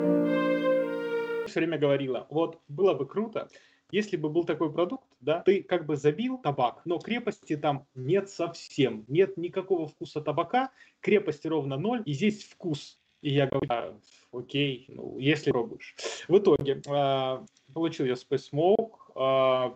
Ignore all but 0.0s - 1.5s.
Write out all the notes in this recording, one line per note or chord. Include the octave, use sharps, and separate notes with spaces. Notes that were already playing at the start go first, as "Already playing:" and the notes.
Already playing: F3 A#3 D4
C5
A#4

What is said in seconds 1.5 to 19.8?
все время говорила, вот было бы круто, если бы был такой продукт, да, ты как бы забил табак, но крепости там нет совсем, нет никакого вкуса табака, крепости ровно ноль, и здесь вкус. И я говорю, «А, окей, ну, если пробуешь. В итоге а, получил я Space Smoke, а,